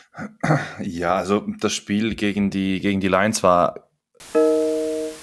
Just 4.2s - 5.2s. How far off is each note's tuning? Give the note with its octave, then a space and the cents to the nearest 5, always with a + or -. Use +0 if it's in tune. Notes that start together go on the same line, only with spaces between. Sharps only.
D#4 +0 A#4 +0 D#5 +20